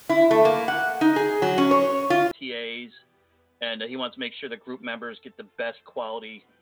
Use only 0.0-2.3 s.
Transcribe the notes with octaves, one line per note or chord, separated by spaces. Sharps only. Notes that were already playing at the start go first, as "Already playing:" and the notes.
E4
A3
A#3
F#5
D#4
G#4
F#3
C#4
C#5
F4